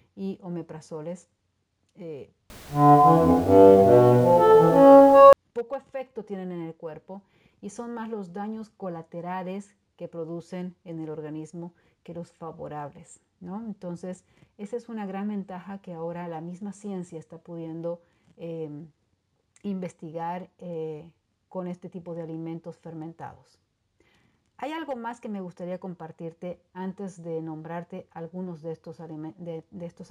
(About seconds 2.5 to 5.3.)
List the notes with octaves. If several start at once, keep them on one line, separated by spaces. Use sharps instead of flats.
D3
E3
F2
G2
B2
F3
A4
E3
C#4
C#5